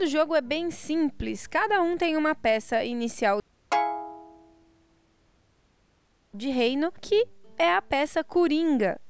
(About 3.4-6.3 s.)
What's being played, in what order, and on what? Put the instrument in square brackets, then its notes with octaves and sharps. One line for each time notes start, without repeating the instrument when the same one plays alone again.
[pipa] E4 G#4 F5 C#6